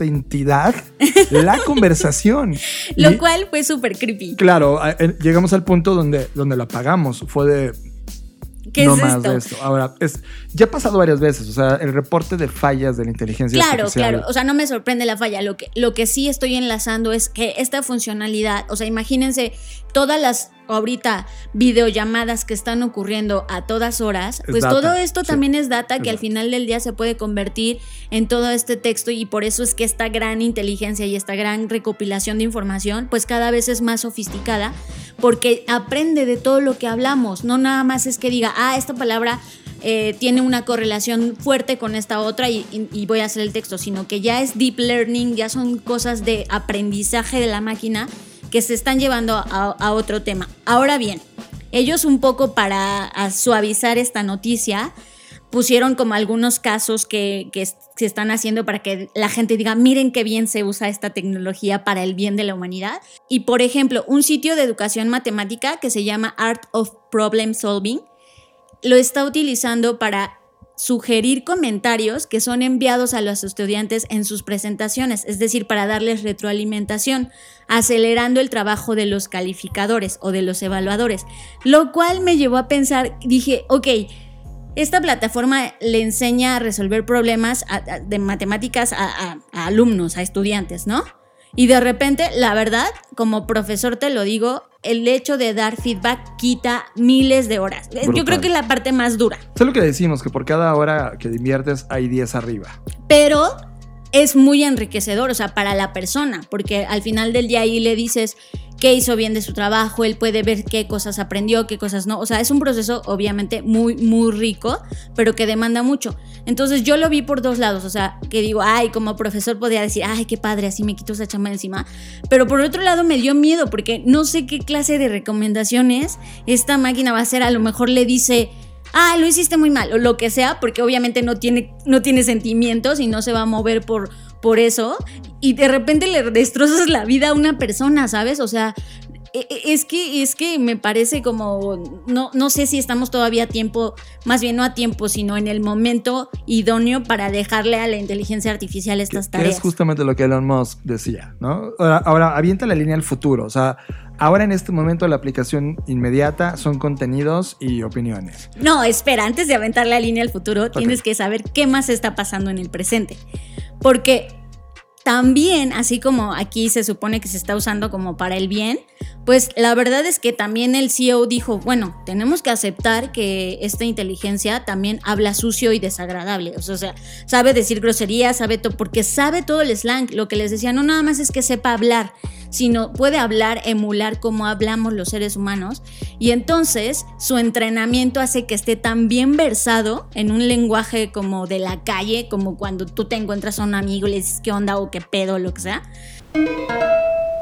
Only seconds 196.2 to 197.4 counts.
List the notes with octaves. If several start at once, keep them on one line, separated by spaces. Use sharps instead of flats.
D#4
B4
C5
A#3
E5